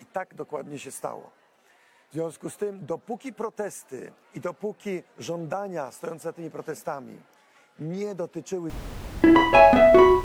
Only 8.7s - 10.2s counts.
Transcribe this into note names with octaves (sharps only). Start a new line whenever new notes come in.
E4
B5
C#5 E5 G#5
B3 E5
F#4 B5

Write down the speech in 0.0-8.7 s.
tak dokładnie się stało. W związku z tym, dopóki protesty i dopóki żądania stojące za tymi protestami nie dotyczyły